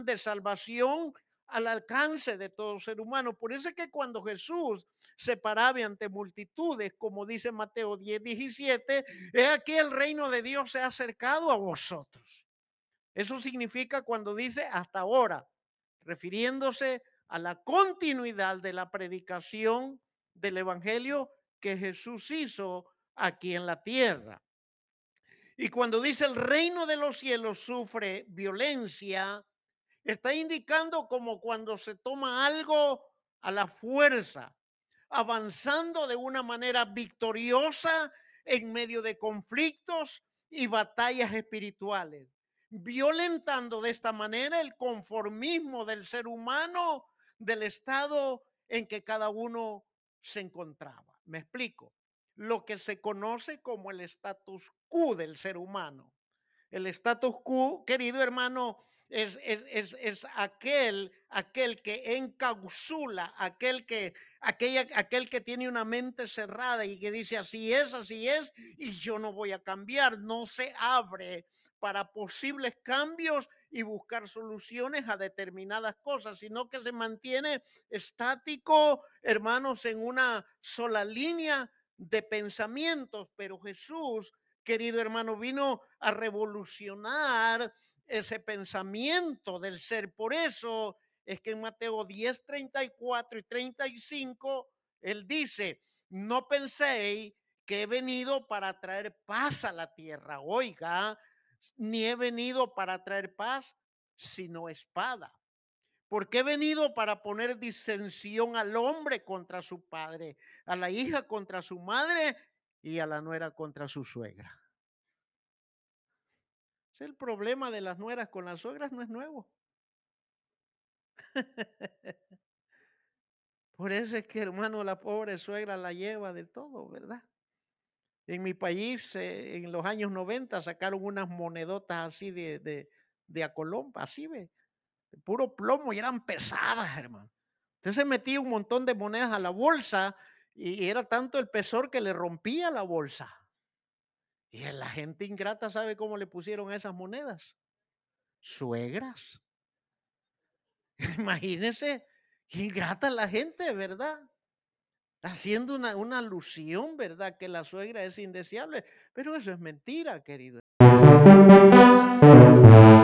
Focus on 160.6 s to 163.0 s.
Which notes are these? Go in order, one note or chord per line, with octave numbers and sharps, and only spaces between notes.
B2
D3
G3
G3
B3
D3
B2
A2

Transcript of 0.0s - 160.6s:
de salvación al alcance de todo ser humano. Por eso es que cuando Jesús se paraba ante multitudes, como dice Mateo 10, 17, es aquí el reino de Dios se ha acercado a vosotros. Eso significa cuando dice hasta ahora, refiriéndose a la continuidad de la predicación del Evangelio que Jesús hizo aquí en la tierra. Y cuando dice el reino de los cielos sufre violencia, está indicando como cuando se toma algo a la fuerza, avanzando de una manera victoriosa en medio de conflictos y batallas espirituales, violentando de esta manera el conformismo del ser humano del estado en que cada uno se encontraba. Me explico. Lo que se conoce como el status quo del ser humano. El status quo, querido hermano, es, es, es, aquel, aquel que encausula, aquel que, aquella, aquel que tiene una mente cerrada y que dice así es, así es, y yo no voy a cambiar, no se abre para posibles cambios y buscar soluciones a determinadas cosas, sino que se mantiene estático, hermanos, en una sola línea de pensamientos. Pero Jesús, querido hermano, vino a revolucionar ese pensamiento del ser. Por eso es que en Mateo 10, 34 y 35, él dice, no penséis que he venido para traer paz a la tierra. Oiga, ni he venido para traer paz, sino espada. Porque he venido para poner disensión al hombre contra su padre, a la hija contra su madre y a la nuera contra su suegra. El problema de las nueras con las suegras no es nuevo. Por eso es que, hermano, la pobre suegra la lleva de todo, ¿verdad? En mi país, eh, en los años 90, sacaron unas monedotas así de, de, acolompa, así, ve, de puro plomo y eran pesadas, hermano. Entonces metía un montón de monedas a la bolsa y, era tanto el pesor que le rompía la bolsa. Y la gente ingrata sabe cómo le pusieron a esas monedas. Suegras. Imagínense, qué ingrata la gente, ¿verdad? Haciendo una, una alusión, ¿verdad? Que la suegra es indeseable. Pero eso es mentira, querido